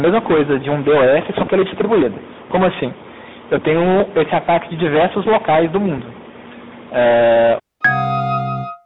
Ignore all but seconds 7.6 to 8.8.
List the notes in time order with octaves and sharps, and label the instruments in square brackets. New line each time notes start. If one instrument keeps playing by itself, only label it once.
[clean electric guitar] C2 F#5 [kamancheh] F5 D#6 [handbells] G#6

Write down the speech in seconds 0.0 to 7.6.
mesma coisa de um DOS, só que ele é distribuído. Como assim? Eu tenho esse ataque de diversos locais do mundo. É,